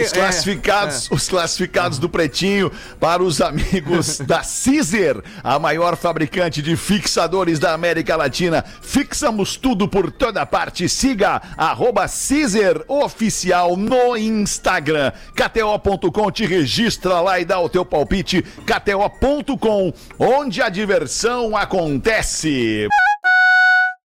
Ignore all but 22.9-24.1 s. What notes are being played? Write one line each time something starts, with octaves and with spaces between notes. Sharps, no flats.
G#5
F#5
G#5
F#5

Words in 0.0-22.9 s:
Os classificados, os classificados do Pretinho para os amigos da Caesar, a maior fabricante de fixadores da América Latina. Fixamos tudo por toda parte. Siga arroba Caesar Oficial no Instagram. KTO.com te registra lá e dá o teu palpite. KTO.com, onde a diversão acontece.